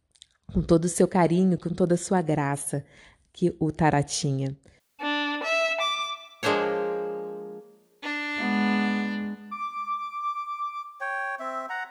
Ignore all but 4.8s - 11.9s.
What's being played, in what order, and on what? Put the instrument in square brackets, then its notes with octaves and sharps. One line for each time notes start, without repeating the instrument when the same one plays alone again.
[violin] D4
E5
D6
[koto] F3 G#3 A#3 D4 C5 C#5
[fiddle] D4
[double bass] G#3 [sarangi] B3
[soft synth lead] D6
[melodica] C#5 G5
C4 E5
F#5 A#5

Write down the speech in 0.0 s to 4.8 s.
com todo o seu carinho, com toda a sua graça que o Tara tinha.